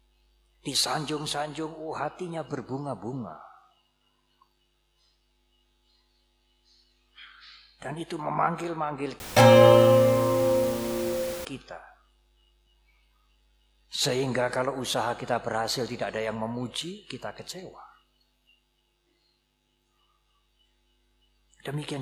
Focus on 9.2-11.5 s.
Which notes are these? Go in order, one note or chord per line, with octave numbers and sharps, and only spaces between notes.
A#2 C4 G#4 C5